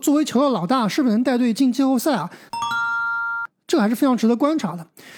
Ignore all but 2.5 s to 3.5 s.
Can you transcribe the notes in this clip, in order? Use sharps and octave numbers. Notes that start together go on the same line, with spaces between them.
A#5
D6
F6